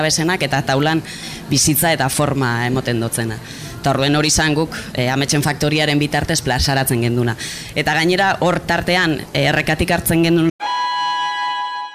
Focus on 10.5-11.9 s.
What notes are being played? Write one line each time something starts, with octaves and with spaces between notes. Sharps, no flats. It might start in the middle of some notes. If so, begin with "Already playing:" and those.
G#5 B5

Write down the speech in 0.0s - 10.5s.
da bezenak eta taulan bizitza eta forma emoten dotzena. Eta orduen hori izan guk e, ametxen faktoriaren bitartez plazaratzen genduna. Eta gainera hor tartean e, errekatik hartzen gendun